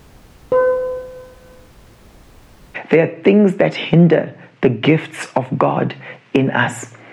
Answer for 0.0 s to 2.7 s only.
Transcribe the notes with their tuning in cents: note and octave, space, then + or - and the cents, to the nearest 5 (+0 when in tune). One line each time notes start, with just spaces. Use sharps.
C5 -45